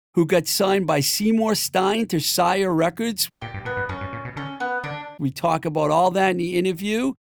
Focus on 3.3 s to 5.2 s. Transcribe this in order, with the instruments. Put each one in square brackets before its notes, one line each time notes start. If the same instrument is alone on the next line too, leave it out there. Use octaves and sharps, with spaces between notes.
[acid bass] A#2 [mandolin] G4
[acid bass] G2
[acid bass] A#2 [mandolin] B3
[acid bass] G2
[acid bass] F#2 [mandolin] C#4
[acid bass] G2
A#2
B2
[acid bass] D3 [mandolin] C#4
[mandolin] B3
[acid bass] D3 [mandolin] D4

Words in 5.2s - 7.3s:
We talk about all that in the interview